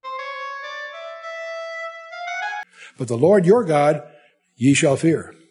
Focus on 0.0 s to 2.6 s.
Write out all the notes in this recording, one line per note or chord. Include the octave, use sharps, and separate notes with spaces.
C5
C#5
D5
E5
E5
F5
F#5
G#5